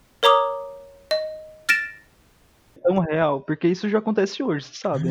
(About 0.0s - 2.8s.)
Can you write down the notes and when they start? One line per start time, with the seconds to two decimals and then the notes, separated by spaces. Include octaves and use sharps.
0.23 A#4 C#5 A#5 D6 D#6
1.11 D#5
1.69 F6 A6 A#6 D7 E7